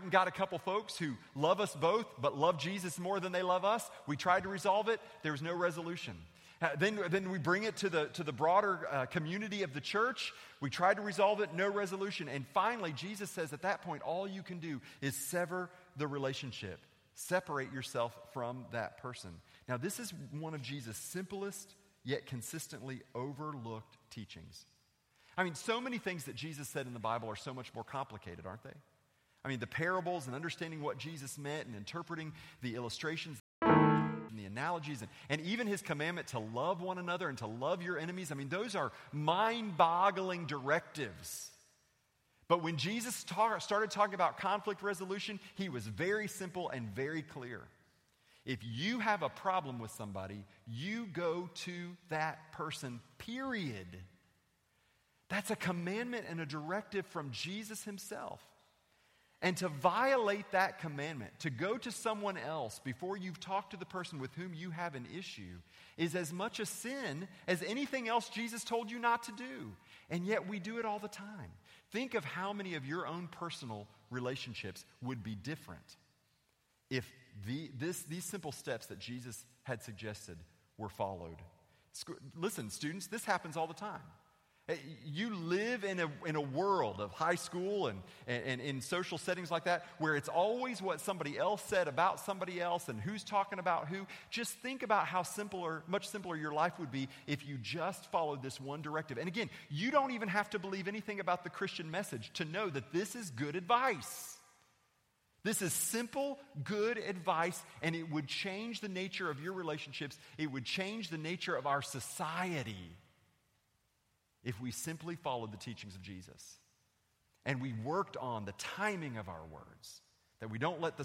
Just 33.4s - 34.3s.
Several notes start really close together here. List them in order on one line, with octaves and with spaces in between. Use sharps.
E4 A3 D#3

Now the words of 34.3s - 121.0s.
and the analogies and, and even his commandment to love one another and to love your enemies. I mean, those are mind boggling directives. But when Jesus ta- started talking about conflict resolution, he was very simple and very clear. If you have a problem with somebody, you go to that person, period. That's a commandment and a directive from Jesus himself. And to violate that commandment, to go to someone else before you've talked to the person with whom you have an issue, is as much a sin as anything else Jesus told you not to do. And yet we do it all the time. Think of how many of your own personal relationships would be different if the, this, these simple steps that Jesus had suggested were followed. Listen, students, this happens all the time. You live in a, in a world of high school and, and, in social settings like that where it's always what somebody else said about somebody else and who's talking about who. Just think about how simpler, much simpler your life would be if you just followed this one directive. And again, you don't even have to believe anything about the Christian message to know that this is good advice. This is simple, good advice, and it would change the nature of your relationships. It would change the nature of our society if we simply followed the teachings of Jesus and we worked on the timing of our words, that we don't let the